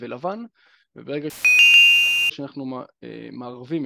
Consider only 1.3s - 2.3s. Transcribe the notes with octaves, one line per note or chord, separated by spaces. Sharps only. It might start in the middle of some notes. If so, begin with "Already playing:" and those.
D#7
F7
F7